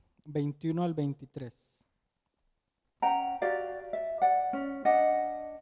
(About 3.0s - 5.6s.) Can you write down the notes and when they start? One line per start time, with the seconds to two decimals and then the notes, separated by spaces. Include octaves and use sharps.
3.02 C#4 F#5 G5 A#5
3.42 F#4 G4 D5 F5
3.93 E5
4.22 D5 F#5
4.53 C#4
4.85 D4 D#5 F#5